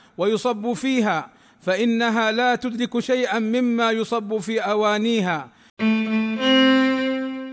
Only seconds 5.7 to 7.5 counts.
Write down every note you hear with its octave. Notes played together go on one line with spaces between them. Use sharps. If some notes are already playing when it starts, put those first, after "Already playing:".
A3
A3
C4